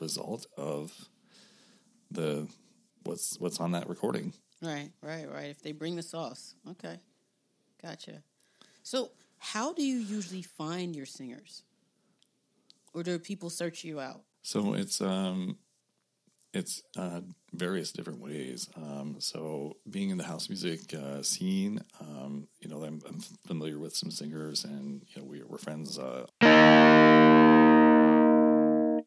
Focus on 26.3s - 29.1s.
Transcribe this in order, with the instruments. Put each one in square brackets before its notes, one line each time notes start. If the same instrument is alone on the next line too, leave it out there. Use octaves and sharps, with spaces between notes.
[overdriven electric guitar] A#3 D#4